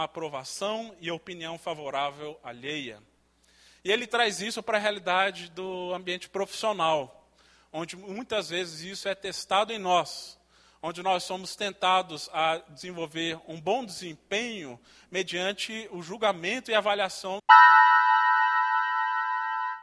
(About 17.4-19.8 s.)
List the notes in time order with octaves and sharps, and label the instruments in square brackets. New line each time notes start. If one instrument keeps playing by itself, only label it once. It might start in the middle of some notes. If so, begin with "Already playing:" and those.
[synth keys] A5 B5 E6 F#6 G6 A#6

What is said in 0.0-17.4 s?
aprovação e opinião favorável alheia. E ele traz isso para a realidade do ambiente profissional, onde muitas vezes isso é testado em nós onde nós somos tentados a desenvolver um bom desempenho mediante o julgamento e avaliação